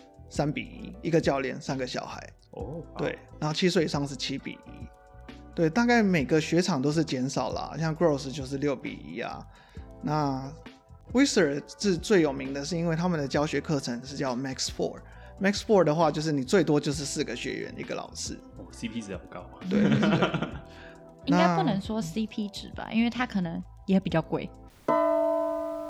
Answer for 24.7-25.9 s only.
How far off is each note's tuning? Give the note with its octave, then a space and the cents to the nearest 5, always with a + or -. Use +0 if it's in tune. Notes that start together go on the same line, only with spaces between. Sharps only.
D#4 -45 E5 +0 B5 +30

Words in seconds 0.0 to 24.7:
三比一，一个教练三个小孩。哦，对，然后七岁以上是七比一，对，大概每个雪场都是减少啦，像 Gross 就是六比一啊。那 Whistler 是最有名的，是因为他们的教学课程是叫 Max Four。Max Four 的话，就是你最多就是四个学员一个老师，哦，CP 值很高。对对对 应该不能说 CP 值吧，因为它可能也比较贵。